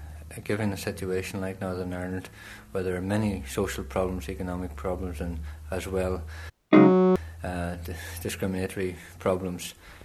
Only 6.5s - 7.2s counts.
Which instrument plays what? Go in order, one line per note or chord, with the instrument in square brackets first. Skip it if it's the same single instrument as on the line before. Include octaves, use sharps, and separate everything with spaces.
[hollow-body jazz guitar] C#3 G#3 D#4 [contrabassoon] F#3